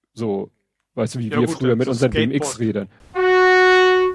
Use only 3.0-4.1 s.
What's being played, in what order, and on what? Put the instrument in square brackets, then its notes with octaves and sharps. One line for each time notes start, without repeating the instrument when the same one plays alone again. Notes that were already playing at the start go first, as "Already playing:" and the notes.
[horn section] F#4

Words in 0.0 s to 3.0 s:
So, weißt du, wie ja, wir gut, früher mit so unseren BMX Rädern.